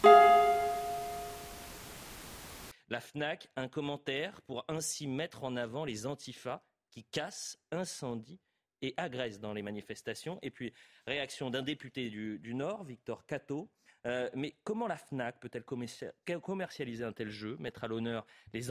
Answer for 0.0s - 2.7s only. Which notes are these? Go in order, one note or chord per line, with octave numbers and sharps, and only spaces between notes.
G#4 F5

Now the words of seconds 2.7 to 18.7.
La FNAC, un commentaire pour ainsi mettre en avant les antifas qui cassent, incendient et agressent dans les manifestations. Et puis, réaction d'un député du, du Nord, Victor Cato. Euh, mais comment la FNAC peut-elle commercia- commercialiser un tel jeu, mettre à l'honneur les